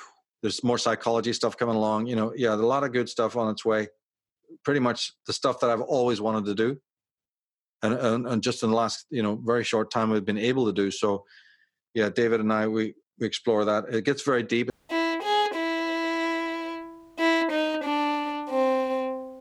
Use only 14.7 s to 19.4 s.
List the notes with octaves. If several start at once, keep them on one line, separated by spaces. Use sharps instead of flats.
E4
G#4
E4
E4
D#4
D4
C4